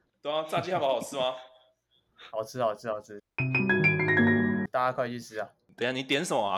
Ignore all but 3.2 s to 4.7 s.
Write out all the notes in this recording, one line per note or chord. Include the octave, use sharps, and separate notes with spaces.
C3 D#7
G3 D#7
G#6
D#3 D7
D#3 C7
A#6
A#3 G#6
A#6
G3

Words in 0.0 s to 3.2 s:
对啊，炸鸡汉堡好吃吗？好吃，好吃，好吃！